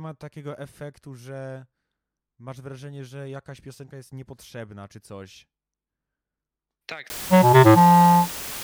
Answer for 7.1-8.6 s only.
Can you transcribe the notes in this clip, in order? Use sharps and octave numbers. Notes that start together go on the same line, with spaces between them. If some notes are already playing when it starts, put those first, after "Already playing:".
F#3
B2
C3
A2
F3